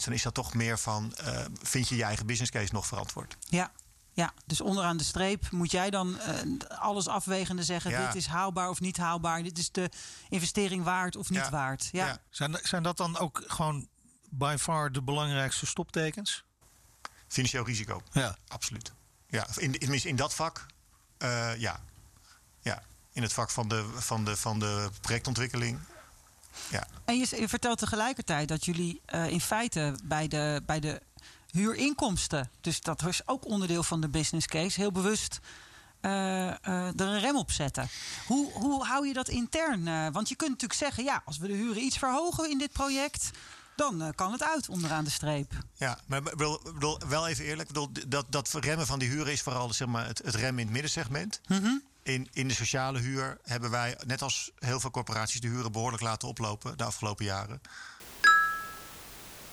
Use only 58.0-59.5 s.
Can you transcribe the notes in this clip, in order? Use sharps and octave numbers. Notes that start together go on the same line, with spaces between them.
E6 G#6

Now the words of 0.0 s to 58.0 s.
Dan is dat toch meer van eh, vind je je eigen business case nog verantwoord. Ja. Ja, dus onderaan de streep moet jij dan eh, alles afwegende zeggen: Ja. dit is haalbaar of niet haalbaar, dit is de investering waard of niet Ja. waard. Ja. Ja. Zijn, zijn dat dan ook gewoon by far de belangrijkste stoptekens? financieel risico. Ja. Absoluut. Ja, in, tenminste in dat vak, eh, ja. ja. In het vak van de, van de, van de projectontwikkeling, ja. En je, je vertelt tegelijkertijd dat jullie eh, in feite bij de, bij de huurinkomsten, dus dat was ook onderdeel van de business case, heel bewust eh, er een rem op zetten. Hoe, hoe hou je dat intern? Want je kunt natuurlijk zeggen, ja, als we de huren iets verhogen in dit project, dan kan het uit onderaan de streep. Ja, maar bedoel, bedoel, wel even eerlijk. Bedoel, dat, dat remmen van die huren is vooral zeg maar, het, het remmen in het middensegment. In, in de sociale huur hebben wij, net als heel veel corporaties, de huren behoorlijk laten oplopen de afgelopen jaren.